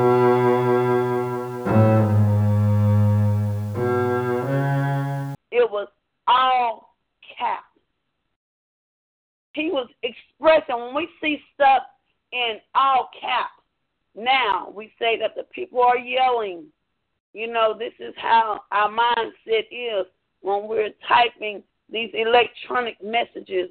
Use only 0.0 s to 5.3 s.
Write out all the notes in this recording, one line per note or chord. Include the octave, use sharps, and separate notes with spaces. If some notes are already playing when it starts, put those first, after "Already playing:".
Already playing: B2
A2
G#2
B2
C#3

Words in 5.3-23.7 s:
it was all caps. He was expressing, when we see stuff in all caps, now we say that the people are yelling. You know, this is how our mindset is when we're typing these electronic messages